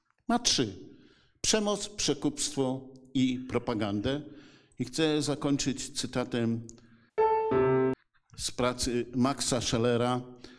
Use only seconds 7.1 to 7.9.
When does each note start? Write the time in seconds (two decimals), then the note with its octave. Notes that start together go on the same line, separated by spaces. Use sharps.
7.18 A4
7.51 C3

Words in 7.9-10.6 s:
z pracy Maxa Schellera